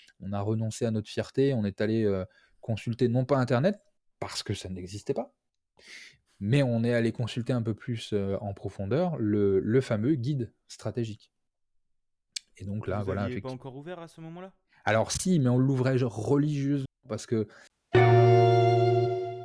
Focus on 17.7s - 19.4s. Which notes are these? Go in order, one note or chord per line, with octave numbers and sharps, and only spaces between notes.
A#2 F#4 D5 F5 F#5